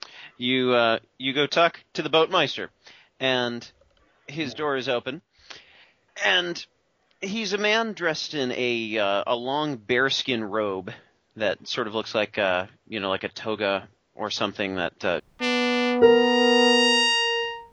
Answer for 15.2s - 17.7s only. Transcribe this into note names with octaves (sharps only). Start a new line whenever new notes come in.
B3 D4
A#4 A#5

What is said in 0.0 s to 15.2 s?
You uh, you go talk to the boatmeister, and his door is open, and he's a man dressed in a uh, a long bearskin robe that sort of looks like uh you know like a toga or something that uh,